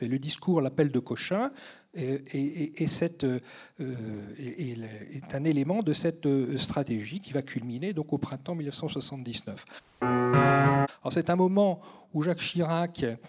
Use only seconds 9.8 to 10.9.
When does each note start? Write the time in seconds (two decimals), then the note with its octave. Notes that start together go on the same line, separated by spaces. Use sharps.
10.02 B2
10.33 C#3
10.64 C#3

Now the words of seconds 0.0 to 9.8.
Et le discours, l'appel de Cochin, est, euh, est, un élément de cette euh, stratégie qui va culminer donc au printemps 1979.